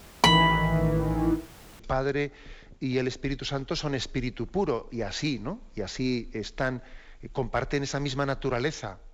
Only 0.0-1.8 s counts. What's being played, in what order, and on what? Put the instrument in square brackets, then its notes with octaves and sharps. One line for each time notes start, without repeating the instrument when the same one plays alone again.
[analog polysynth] A1 D#3 E3 [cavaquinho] B5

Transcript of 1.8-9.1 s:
Padre y el Espíritu Santo son espíritu puro y así, ¿no? Y así están, comparten esa misma naturaleza